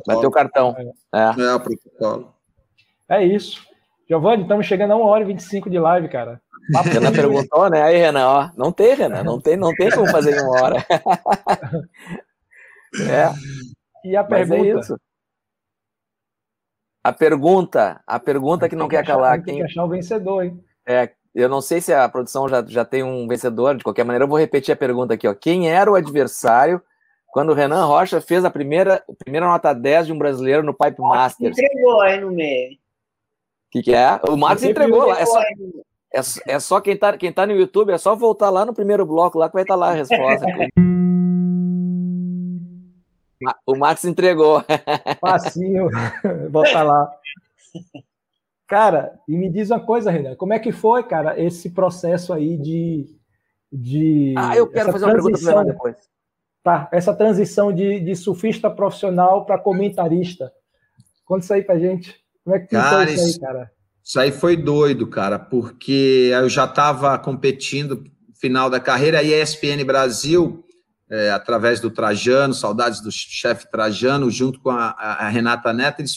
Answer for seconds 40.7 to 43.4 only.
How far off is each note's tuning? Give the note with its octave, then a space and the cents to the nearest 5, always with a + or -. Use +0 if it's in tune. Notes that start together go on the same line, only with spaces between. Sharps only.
F3 +40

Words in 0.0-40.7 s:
Bateu o cartão. É. É. é o protocolo. É isso. Giovanni, estamos chegando a 1 hora e 25 de live, cara. Papo Renan perguntou, né? Aí, Renan, ó, não tem, Renan, não tem, não tem como fazer em uma hora. é. E a Mas é pergunta? É isso. A pergunta, a pergunta que não quer calar. Tem quem... que achar o vencedor, hein? É, eu não sei se a produção já, já tem um vencedor, de qualquer maneira, eu vou repetir a pergunta aqui, ó. Quem era o adversário quando o Renan Rocha fez a primeira, a primeira nota 10 de um brasileiro no Pipe Masters. Entregou aí no meio. O que, que é? O Max entregou lá. É só, é, é só quem tá, quem tá no YouTube, é só voltar lá no primeiro bloco lá que vai estar tá lá a resposta.